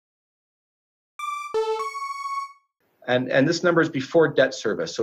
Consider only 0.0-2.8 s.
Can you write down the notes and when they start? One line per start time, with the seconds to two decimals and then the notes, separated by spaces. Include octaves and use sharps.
1.19 D6
1.54 A4
1.79 C#6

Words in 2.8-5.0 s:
And, and this number is before debt service, so